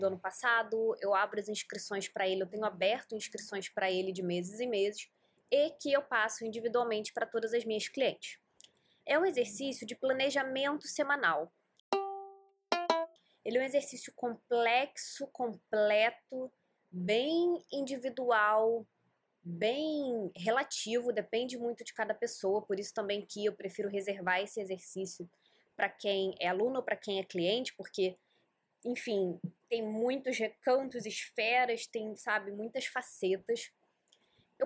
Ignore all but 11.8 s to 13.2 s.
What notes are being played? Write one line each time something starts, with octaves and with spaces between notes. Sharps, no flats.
G4
F4
E4